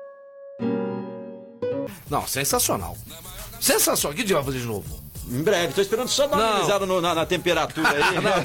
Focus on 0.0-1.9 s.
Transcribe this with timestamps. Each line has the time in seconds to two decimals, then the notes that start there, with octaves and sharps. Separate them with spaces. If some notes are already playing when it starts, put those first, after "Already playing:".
Already playing: C#5
0.59 B2 G3 A#3 C#4
1.62 B4
1.71 C#3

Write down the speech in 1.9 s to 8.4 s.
Não, sensacional. Sensacional. Que dia vai fazer de novo? Em breve, tô esperando só dar uma Não. analisada no- na, na temperatura aí.